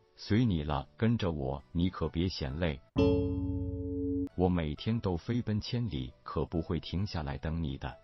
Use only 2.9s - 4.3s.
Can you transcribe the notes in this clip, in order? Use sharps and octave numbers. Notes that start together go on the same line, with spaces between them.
B1 F2 G#2 C#4 A4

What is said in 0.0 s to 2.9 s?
随你了，跟着我，你可别嫌累。